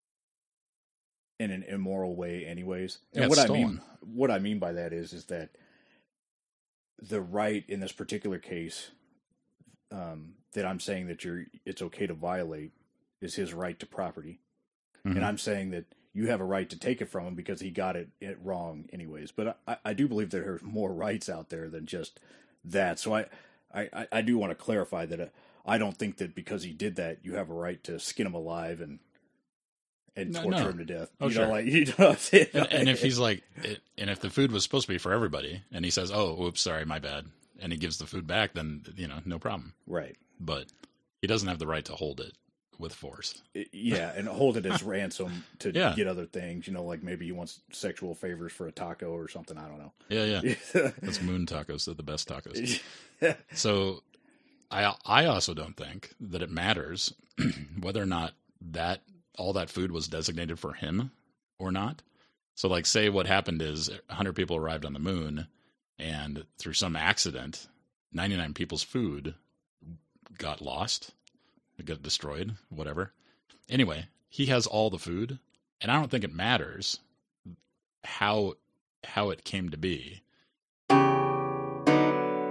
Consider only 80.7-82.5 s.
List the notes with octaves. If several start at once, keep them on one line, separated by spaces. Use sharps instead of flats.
E2 C#3 G4
D3 F#3 B3 D#4